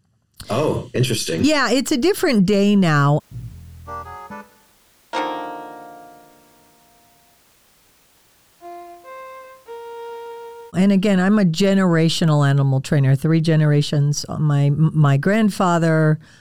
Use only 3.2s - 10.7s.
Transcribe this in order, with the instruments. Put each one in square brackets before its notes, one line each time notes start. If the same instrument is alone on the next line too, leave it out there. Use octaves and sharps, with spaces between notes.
[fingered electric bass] A1 B2
E1
[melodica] A#3 D4 G4
F#3 G#4
[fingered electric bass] G#3 [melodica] D4 A4 B4
[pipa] D3 D#3 F3 A#3
[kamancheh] F4
C5
A#4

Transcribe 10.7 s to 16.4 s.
And again, I'm a generational animal trainer, three generations. My my grandfather,